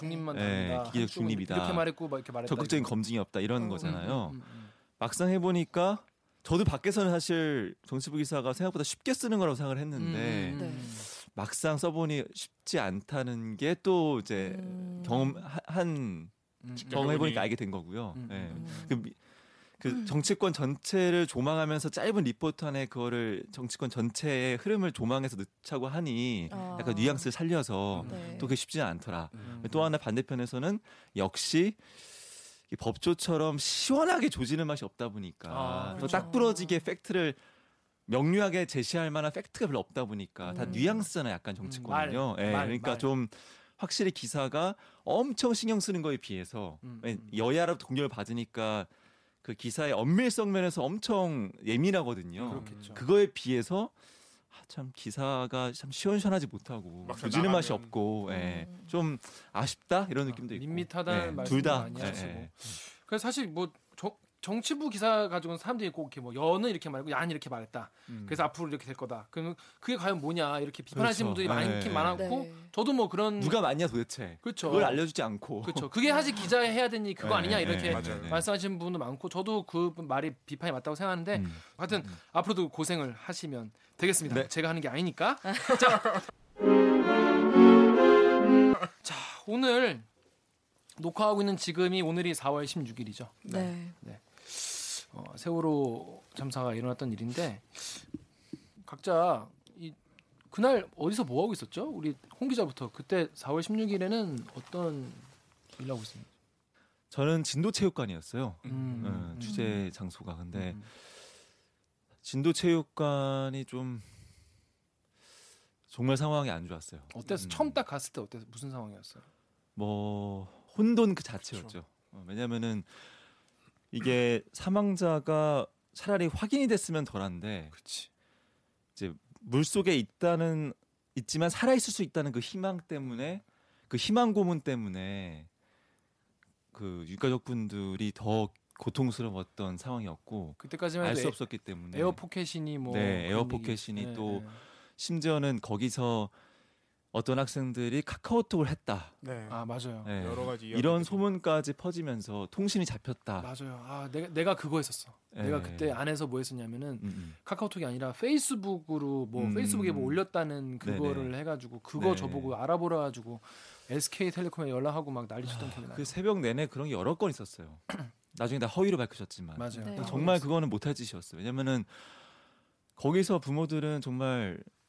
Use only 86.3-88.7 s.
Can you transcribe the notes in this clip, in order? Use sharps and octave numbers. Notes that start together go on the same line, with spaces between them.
G3 C4 D#4 G#4
F#3 A3 D4 F4
F#3 A#3 C#4 F#4 A4
C4 F4 G#4 C5
G#3 C4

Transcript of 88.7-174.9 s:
자 오늘 녹화하고 있는 지금이 오늘이 4월 16일이죠. 네. 어, 세월호 참사가 일어났던 일인데 각자 이 그날 어디서 뭐 하고 있었죠? 우리 홍 기자부터 그때 4월 16일에는 어떤 일 하고 있습니까? 저는 진도체육관이었어요. 음. 어, 음. 취재 장소가 근데 음. 진도체육관이 좀 정말 상황이 안 좋았어요. 어땠어? 음. 처음 딱 갔을 때 어땠어? 무슨 상황이었어요? 뭐 혼돈 그 자체였죠. 어, 왜냐면은 이게 사망자가 차라리 확인이 됐으면 덜한데 그렇지. 이제 물 속에 있다는 있지만 살아 있을 수 있다는 그 희망 때문에 그 희망 고문 때문에 그 유가족분들이 더 고통스러웠던 상황이었고 그때까지만 알수 에- 없었기 때문에 에어 포켓이니 뭐 네, 그런 에어 얘기. 포켓이니 네, 또 네. 심지어는 거기서 어떤 학생들이 카카오톡을 했다. 네. 아 맞아요. 네. 여러 가지 이런 소문까지 퍼지면서 통신이 잡혔다. 맞아요. 아 내가 내가 그거 했었어. 네. 내가 그때 안에서 뭐 했었냐면은 음, 음. 카카오톡이 아니라 페이스북으로 뭐 음. 페이스북에 뭐 올렸다는 그거를 해가지고 그거 네. 저보고 알아보라 가지고 SK텔레콤에 연락하고 막 난리쳤던 기억이 나요. 그 새벽 내내 그런 게 여러 건 있었어요. 나중에 다 허위로 밝혀졌지만 맞아요. 네. 정말 그거는 못할 짓이었어요. 왜냐면은 거기서 부모들은 정말